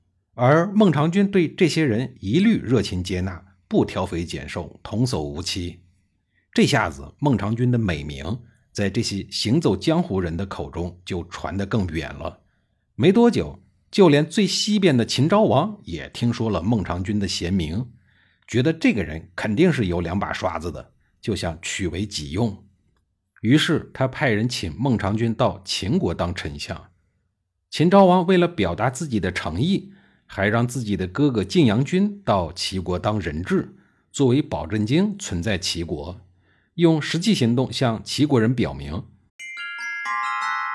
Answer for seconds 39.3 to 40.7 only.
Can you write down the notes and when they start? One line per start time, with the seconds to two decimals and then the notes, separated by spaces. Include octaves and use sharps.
39.39 C7 D7 F#7
39.57 F6 G#6 F7 G7
39.79 A#5 G#6 C7
40.05 G#5 C6 D6 A#6 B6
40.23 A#5 E6 F6 B6 D#7 G7
40.41 A5 C#6 E6 F#6 A#6 B6